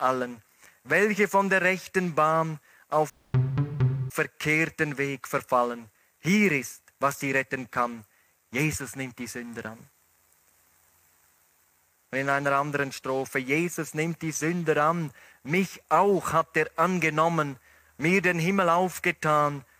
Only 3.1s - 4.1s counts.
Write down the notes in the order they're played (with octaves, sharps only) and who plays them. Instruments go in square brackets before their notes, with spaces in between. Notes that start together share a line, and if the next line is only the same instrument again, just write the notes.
[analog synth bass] C3
D3
C3